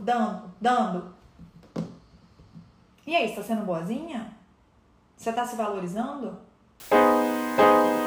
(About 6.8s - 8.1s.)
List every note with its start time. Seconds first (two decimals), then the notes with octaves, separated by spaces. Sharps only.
6.91 B3 D#4 G#4 C5
7.58 B3 D#4 G#4 C5